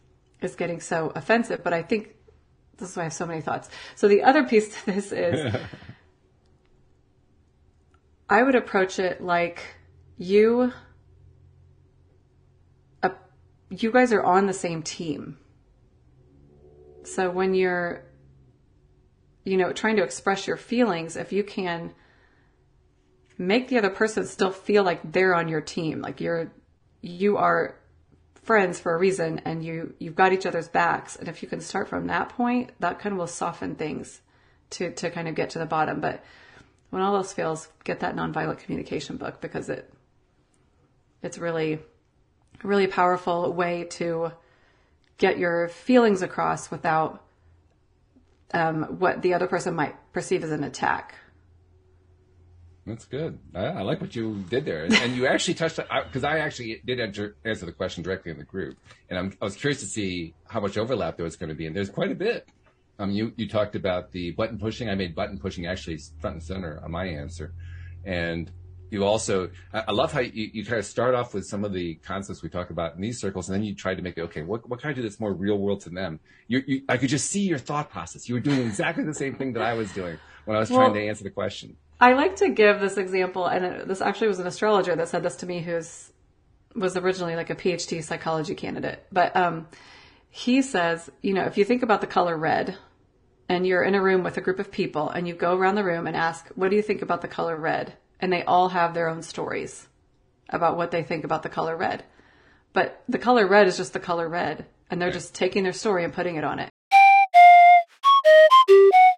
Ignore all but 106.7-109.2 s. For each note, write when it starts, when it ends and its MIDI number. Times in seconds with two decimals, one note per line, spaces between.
106.92 107.23 79
107.34 107.77 77
108.04 108.19 85
108.24 108.46 75
108.50 108.61 84
108.68 108.89 67
108.92 109.08 78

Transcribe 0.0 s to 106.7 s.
is getting so offensive. But I think this is why I have so many thoughts. So the other piece to this is I would approach it like you, uh, you guys are on the same team. So when you're, you know, trying to express your feelings, if you can make the other person still feel like they're on your team. Like you're, you are friends for a reason and you, you've got each other's backs. And if you can start from that point, that kind of will soften things to, to kind of get to the bottom. But when all else fails, get that nonviolent communication book because it, it's really, really powerful way to get your feelings across without um, what the other person might perceive as an attack. That's good. I, I, like what you did there, and you actually touched because I, I, actually did answer, answer, the question directly in the group, and I'm, i was curious to see how much overlap there was going to be, and there's quite a bit. Um, you you talked about the button pushing. I made button pushing actually front and center on my answer, and you also I, love how you, you try to start off with some of the concepts we talk about in these circles, and then you try to make it okay. What what can I do that's more real world to them? You, you I could just see your thought process. You were doing exactly the same thing that I was doing when I was well, trying to answer the question. I like to give this example, and this actually was an astrologer that said this to me, who's was originally like a PhD psychology candidate. But um, he says, you know, if you think about the color red, and you're in a room with a group of people, and you go around the room and ask, "What do you think about the color red?" And they all have their own stories about what they think about the color red. But the color red is just the color red, and they're just taking their story and putting it on it.